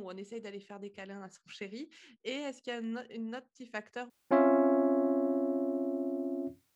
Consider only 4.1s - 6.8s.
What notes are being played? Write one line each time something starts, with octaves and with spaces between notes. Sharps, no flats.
C4 C#4 F4 C#5 E5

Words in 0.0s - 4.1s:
où on essaye d'aller faire des câlins à son chéri. Et est-ce qu'il y a un autre petit facteur